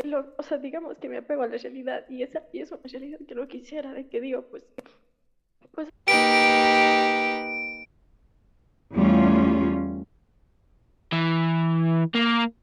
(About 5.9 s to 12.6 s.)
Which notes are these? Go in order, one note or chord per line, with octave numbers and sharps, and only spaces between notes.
A#3 D#4 G4 B4 D7
E2 G3 A3 C#4 F4
E3
A#3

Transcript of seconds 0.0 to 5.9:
lo, o sea, digamos que me apego a la realidad y esa y es una realidad que no quisiera, de que digo, pues, pues